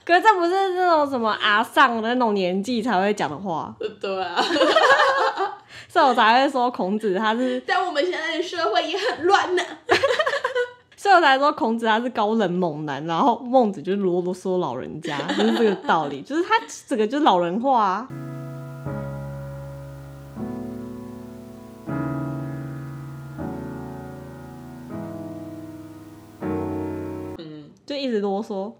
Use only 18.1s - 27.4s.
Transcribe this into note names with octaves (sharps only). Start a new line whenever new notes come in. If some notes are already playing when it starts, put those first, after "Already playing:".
Already playing: C#3 E3 B3 E4
C#2 C#3 G#3 C#4
A2 F#3 B3
D#2 C#3 E3
E2 C#3 F#3 A3
G#2 E3 G#3 D#4
F#2 D#3 F#3 A3 D#4